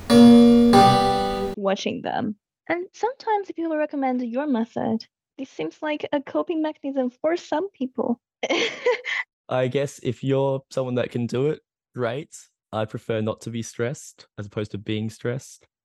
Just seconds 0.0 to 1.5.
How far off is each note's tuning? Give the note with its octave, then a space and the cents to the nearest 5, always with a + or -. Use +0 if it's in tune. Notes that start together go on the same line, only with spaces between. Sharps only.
A#3 +30 C#5 +45
G3 +0 B3 +0 G4 +0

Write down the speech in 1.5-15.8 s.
watching them. And sometimes people recommend your method. This seems like a coping mechanism for some people. I guess if you're someone that can do it, great. I prefer not to be stressed as opposed to being stressed.